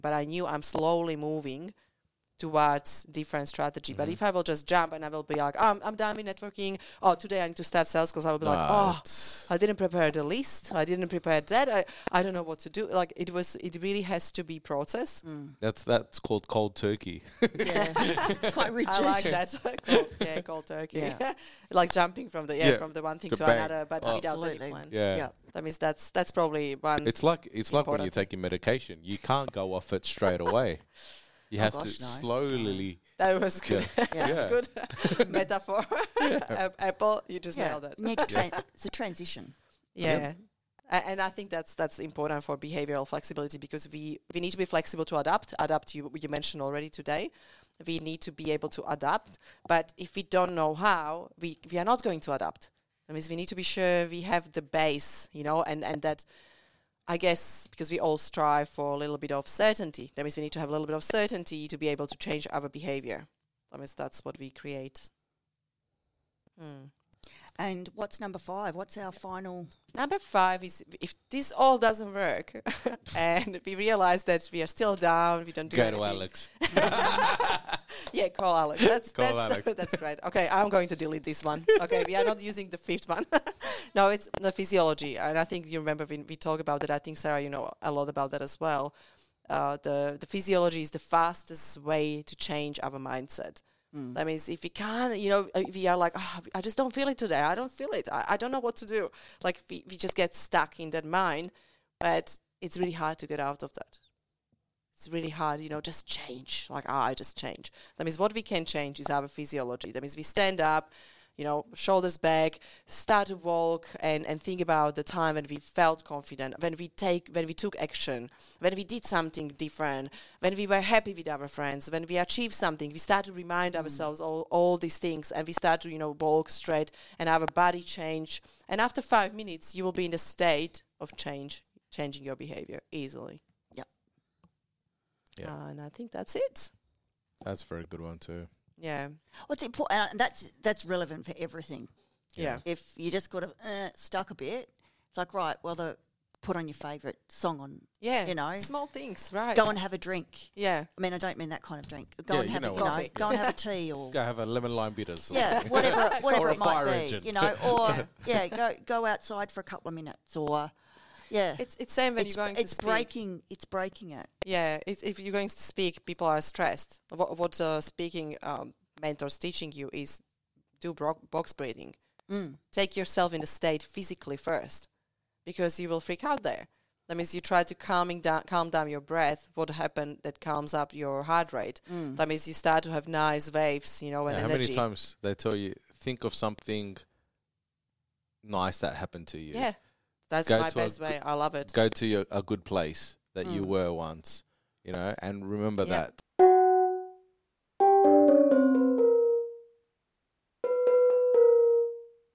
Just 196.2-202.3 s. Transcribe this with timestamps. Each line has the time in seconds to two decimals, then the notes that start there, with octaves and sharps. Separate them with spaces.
196.39 F#4 F#5
197.80 G4 G5
198.04 D4 D5
198.28 C#4 C#5
198.51 C4 C5
198.75 B4
198.98 A#4
200.64 B4
200.87 B4
201.10 B4
201.34 A#4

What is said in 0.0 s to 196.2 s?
But I knew I'm slowly moving towards different strategy. But Mhm. if I will just jump and I will be like, oh, I'm, I'm done with networking. Oh, today I need to start sales because I will be like, oh, I didn't prepare the list. I didn't prepare that. I, I don't know what to do. Like it was, it really has to be process. Mm. that's that's called cold turkey. Yeah, it's quite rigid. I like that. cold, yeah, cold turkey. Yeah. like jumping from the yeah, Yeah, from the one thing the to bang. another, but Oh. without any Absolutely. plan. Yeah. Yeah. That means that's that's probably one. It's like it's like when you Important. take your medication. You can't go off it straight away. You Oh have gosh, to no. slowly. that was good. Yeah. Yeah. good metaphor. A- Apple, you just Yeah. nailed it. You need to tran- it's a transition. Yeah. A- And I think that's that's important for behavioral flexibility because we, we need to be flexible to adapt. Adapt you you mentioned already today. We need to be able to adapt. But if we don't know how, we, we are not going to adapt. That means we need to be sure we have the base, you know, and, and that I guess because we all strive for a little bit of certainty. That means we need to have a little bit of certainty to be able to change our behavior. That means that's what we create. Hmm. And what's number five? What's our final? Number five is if this all doesn't work and we realize that we are still down, we don't do Go to. Alex. Yeah, call Alex. That's Call that's Alex. that's great. Okay, I'm going to delete this one. Okay, we are not using the fifth one. no, it's the physiology, and I think you remember when we talk about that. I think Sarah, you know a lot about that as well. Uh, the the physiology is the fastest way to change our mindset. Mm. That means if you can't, you know, if we are like, oh, I just don't feel it today. I don't feel it. I, I don't know what to do. Like we, we just get stuck in that mind, but it's really hard to get out of that. It's really hard, you know, just change. Like, ah, I just change. That means what we can change is our physiology. That means we stand up, you know, shoulders back, start to walk and, and think about the time when we felt confident, when we take when we took action, when we did something different, when we were happy with our friends, when we achieved something, we start to remind ourselves all, all these things and we start to, you know, walk straight and our body change. And after five minutes you will be in the state of change, changing your behavior easily. Yep. Yeah. Uh, and I think that's it. That's a very good one too. Yeah. What's important? Uh, that's that's relevant for everything. Yeah. If you just got uh, stuck a bit, it's like right. Well, the put on your favourite song on. Yeah, You know, small things, right? Go and have a drink. yeah, I mean, I don't mean that kind of drink. Go Yeah, and you have know a, what you know, go and have a tea or Go have a lemon lime bitters. or yeah, whatever whatever Or a it might fire be, engine. you know, or yeah, go go outside for a couple of minutes or yeah. it's it's same when it's you're going it's to speak. breaking it's breaking it. Yeah, it's, if you're going to speak, people are stressed. What what uh, speaking um, mentors teaching you is do bro- box breathing. Mm. Take yourself in the state physically first, because you will freak out there. That means you try to calming down, calm down your breath. What happened that calms up your heart rate? Mm. That means you start to have nice waves, you know, and Yeah, how many energy. times they tell you think of something nice that happened to you? Yeah, that's Go my to a best way. I love it. Go to your, a good place that you Mm. were once, you know, and remember Yeah. that.